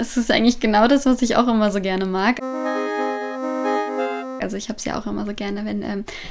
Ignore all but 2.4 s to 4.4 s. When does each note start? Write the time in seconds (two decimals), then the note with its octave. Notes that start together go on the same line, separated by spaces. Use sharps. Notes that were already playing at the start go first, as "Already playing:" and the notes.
Already playing: C4
2.53 D#4
2.64 D#5 G#5
2.75 G#4
2.98 C4
3.20 C4
3.42 D#4
3.64 G#4 D#5 G#5
3.87 C4
3.98 C5 F5
4.10 C4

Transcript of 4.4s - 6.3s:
Also ich habe es ja auch immer so gerne, wenn ähm,